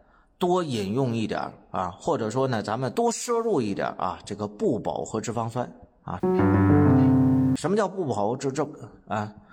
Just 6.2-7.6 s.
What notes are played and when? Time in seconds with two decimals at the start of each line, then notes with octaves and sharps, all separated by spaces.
6.23 F#3
6.39 G2
6.54 G2
6.70 D3
6.86 C3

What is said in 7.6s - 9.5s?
什么叫不饱和脂这啊？